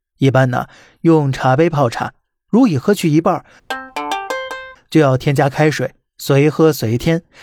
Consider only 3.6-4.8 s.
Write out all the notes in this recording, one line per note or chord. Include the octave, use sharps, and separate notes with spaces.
C4
D3
G4
C5
C5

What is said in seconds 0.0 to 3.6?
一般呢，用茶杯泡茶，如已喝去一半，